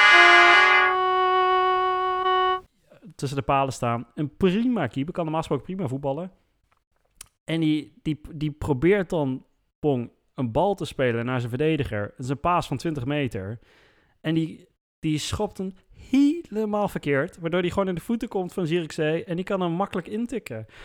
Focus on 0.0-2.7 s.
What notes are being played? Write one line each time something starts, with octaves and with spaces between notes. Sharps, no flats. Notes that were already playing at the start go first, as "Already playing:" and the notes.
Already playing: G#3 D4 G#4
F4
F#4
F#4